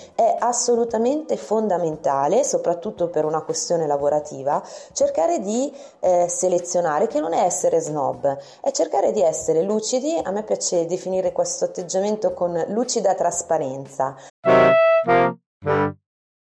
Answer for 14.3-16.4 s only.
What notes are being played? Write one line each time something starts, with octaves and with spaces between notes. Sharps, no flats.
C3 D#3 F#3 E5
C3 F3 A#3
G2 D3 G3